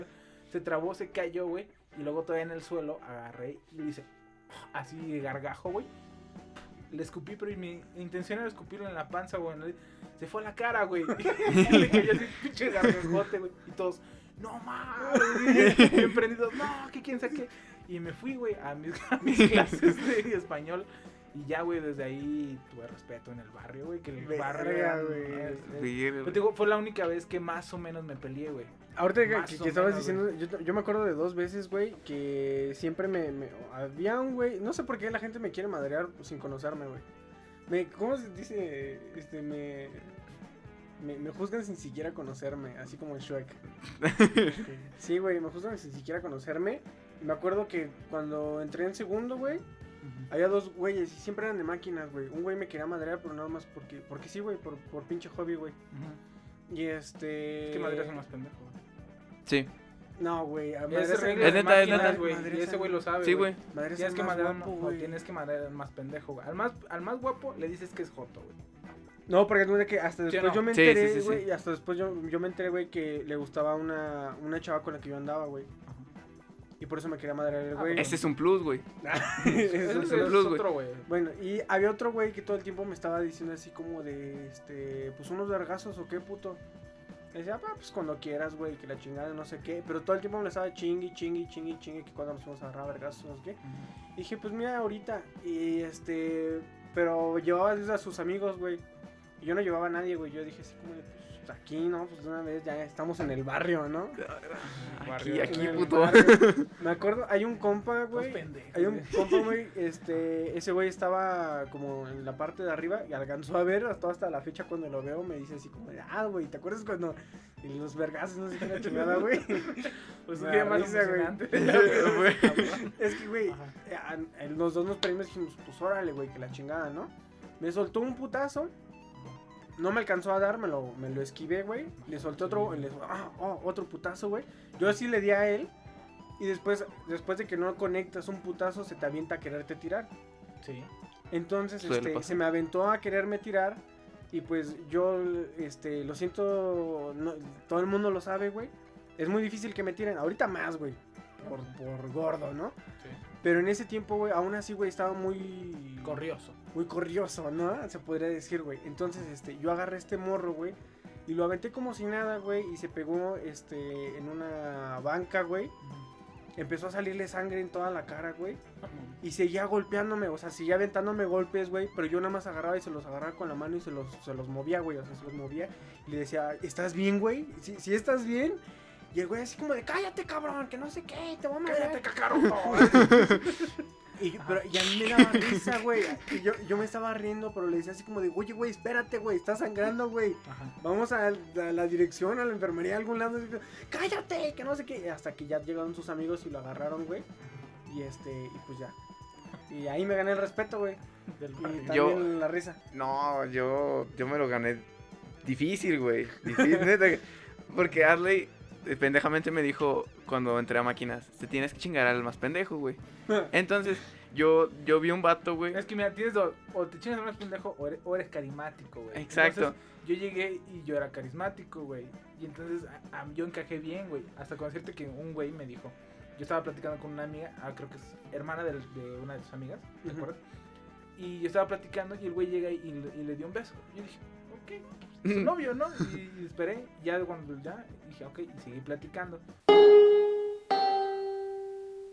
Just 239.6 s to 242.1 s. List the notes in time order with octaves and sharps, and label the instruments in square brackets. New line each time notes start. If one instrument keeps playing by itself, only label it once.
[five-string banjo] G#4
G4